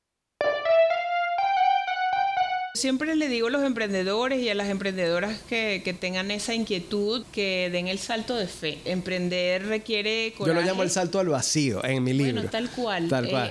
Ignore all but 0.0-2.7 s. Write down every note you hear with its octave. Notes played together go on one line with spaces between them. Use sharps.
D5
E5
F5
G5
F#5
G5
F#5
G5
F#5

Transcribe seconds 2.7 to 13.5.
siempre le digo a los emprendedores y a las emprendedoras que, que tengan esa inquietud que den el salto de fe. Emprender requiere coraje. Yo lo llamo el salto al vacío en mi libro. Bueno, tal cual. Tal cual.